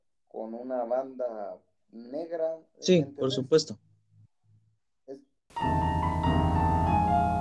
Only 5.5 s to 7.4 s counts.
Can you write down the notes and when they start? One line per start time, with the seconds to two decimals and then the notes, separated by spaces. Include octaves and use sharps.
5.56 A#5
5.61 F#1 E2 C3 D#3 A5
5.81 A#5
6.03 B5
6.23 F#1 E2 C3 D#3 A#5
6.55 A5
6.86 A#1 G#2 F3 G#5
7.07 F5